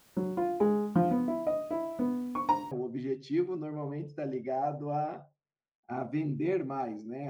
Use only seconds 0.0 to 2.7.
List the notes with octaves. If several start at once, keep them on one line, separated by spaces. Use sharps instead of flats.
F#3
F4
G#3
F3
B3
E4
D#5
E4
B3
C#6
A#5